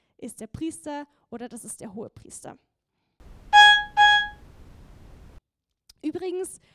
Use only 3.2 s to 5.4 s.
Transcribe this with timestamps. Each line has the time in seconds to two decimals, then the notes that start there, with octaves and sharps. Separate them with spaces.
3.53 G#5
3.97 G#5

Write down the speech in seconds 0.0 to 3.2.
ist der Priester oder das ist der hohe Priester.